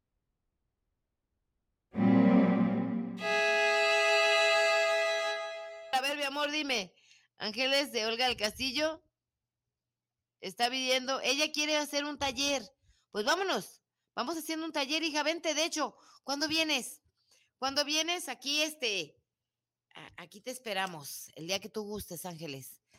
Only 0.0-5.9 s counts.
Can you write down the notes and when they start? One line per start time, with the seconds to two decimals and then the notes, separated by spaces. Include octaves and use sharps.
1.96 A#2 F#3 G3 C4
3.20 G#4 E5